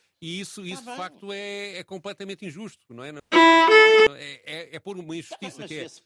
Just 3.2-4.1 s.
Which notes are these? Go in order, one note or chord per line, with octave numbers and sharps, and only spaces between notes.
E4
A4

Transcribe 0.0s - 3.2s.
e isso, tá isso de facto é, é, completamente injusto, não é?